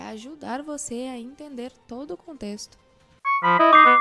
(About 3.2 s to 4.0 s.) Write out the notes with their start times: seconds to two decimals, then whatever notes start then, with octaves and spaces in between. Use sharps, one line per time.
3.26 C#6
3.44 F3 B5
3.60 E4 D#5
3.73 D#4 D6 C7
3.86 B3